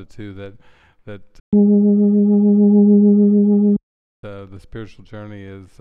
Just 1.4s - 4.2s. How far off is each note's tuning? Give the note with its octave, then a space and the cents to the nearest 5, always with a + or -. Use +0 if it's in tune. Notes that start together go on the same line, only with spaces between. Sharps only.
G#3 -20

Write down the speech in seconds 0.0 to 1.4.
two, that that